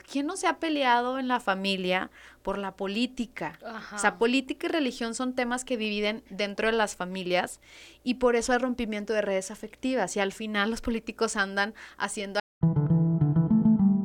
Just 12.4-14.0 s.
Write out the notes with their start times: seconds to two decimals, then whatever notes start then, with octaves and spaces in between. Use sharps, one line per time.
12.63 E3
12.76 D3
12.90 E3
13.21 D3
13.36 E3
13.50 A3
13.65 A3
13.79 G3